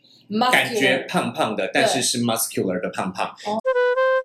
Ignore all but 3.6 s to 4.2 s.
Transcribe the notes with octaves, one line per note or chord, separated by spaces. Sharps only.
C5
B4
C5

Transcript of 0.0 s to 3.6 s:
感觉胖胖的，但是是 muscular 的胖胖，哦。